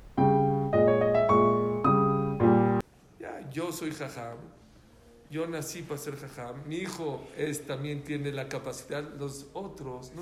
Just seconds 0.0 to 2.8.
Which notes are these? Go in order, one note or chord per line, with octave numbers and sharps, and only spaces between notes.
C#3 G3 G5
A#2 G#3 D#5
C#5
D#5
E5
A#2 G#3 C#6
C#3 G3 D#6
A#2 G3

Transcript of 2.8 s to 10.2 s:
ya, yo soy jajam, yo nací para ser jajam, mi hijo es, también tiene la capacidad, los otros no,